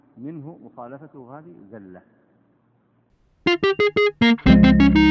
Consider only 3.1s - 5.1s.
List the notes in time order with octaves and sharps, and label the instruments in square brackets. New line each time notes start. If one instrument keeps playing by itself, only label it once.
[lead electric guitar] F4
G4
G#4
G#4
A#3
[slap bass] C#2 C#3 F3 G#3 [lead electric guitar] C4
[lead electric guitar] C4
C#4
D#4